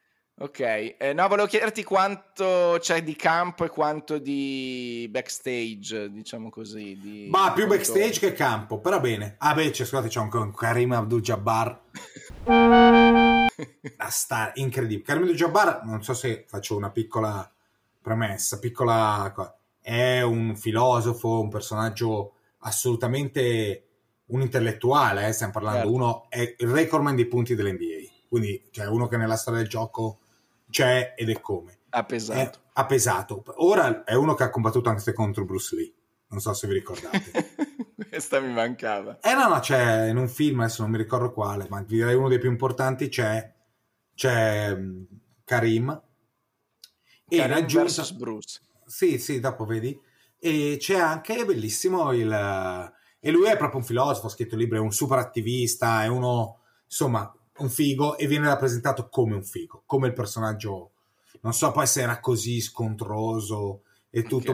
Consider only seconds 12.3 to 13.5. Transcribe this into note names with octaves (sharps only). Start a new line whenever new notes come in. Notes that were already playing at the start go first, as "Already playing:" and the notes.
A#3 G5
F#5
G5
G5